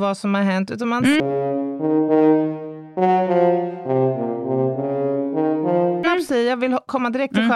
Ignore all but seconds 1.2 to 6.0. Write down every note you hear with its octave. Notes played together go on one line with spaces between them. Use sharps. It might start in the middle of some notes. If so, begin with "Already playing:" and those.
Already playing: C#3
D#3
D#3
F#3
F3
C3
A#2
C3
C#3
D#3
F3